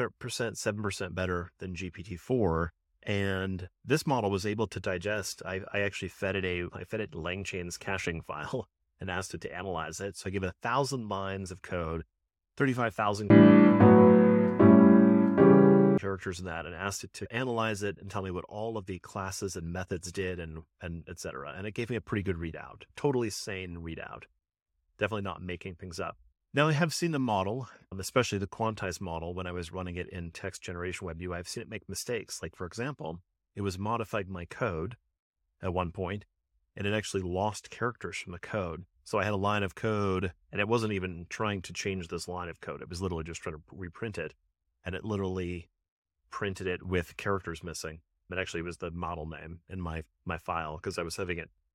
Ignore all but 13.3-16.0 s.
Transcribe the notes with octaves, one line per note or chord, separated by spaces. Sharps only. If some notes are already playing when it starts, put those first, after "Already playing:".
Already playing: A2 E3 G3 D4
A2 F#3 B3 F#4
A2 G3 C#4 E4
C#3 E3 G3 C#4 G4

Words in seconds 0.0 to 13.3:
7% better than GPT-4. And this model was able to digest. I, I actually fed it a, I fed it LangChain's caching file and asked it to analyze it. So I gave it a thousand lines of code, 35,000